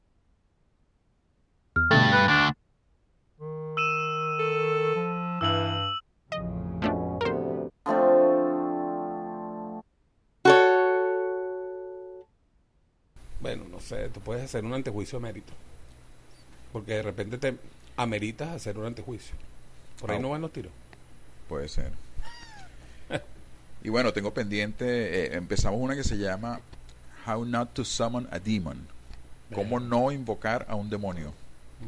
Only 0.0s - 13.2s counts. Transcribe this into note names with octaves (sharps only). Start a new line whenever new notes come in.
E2 F6
G2 B2 D3 A3 A6
B4
D2 D4
D#3
E6 D#7 E7
A4
F3
G2 E3 E6 F#7
A1 F2 C#3 D#5
C#2 B2 F3 A3 C#4 D4
D2 C3 F3 B3 A#4 C5
D3 F3 A3 C4
F#4 A4 C#5